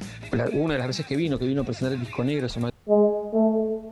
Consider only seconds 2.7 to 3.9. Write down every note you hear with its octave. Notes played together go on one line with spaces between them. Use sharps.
G#3
A3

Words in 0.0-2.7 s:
una de las veces que vino, que vino a presentar el disco negro, se llama